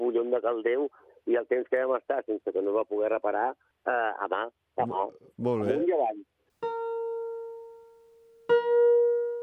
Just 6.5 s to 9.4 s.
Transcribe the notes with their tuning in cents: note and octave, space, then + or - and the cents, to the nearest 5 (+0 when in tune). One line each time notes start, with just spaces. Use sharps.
A#4 -25
A#4 +35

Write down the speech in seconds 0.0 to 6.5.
fullon de caldeu i el temps que vam estar sense que no va poder reparar eh, a mà, a mà. Molt bé. I.